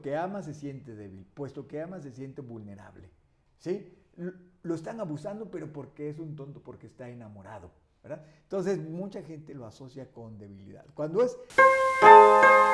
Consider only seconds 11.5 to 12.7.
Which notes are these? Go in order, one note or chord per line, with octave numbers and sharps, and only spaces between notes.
C5
G#3 G#4 A5
C5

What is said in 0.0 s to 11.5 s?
que ama se siente débil, puesto que ama se siente vulnerable. ¿Sí? Lo están abusando, pero porque es un tonto, porque está enamorado. ¿Verdad? Entonces, mucha gente lo asocia con debilidad. Cuando es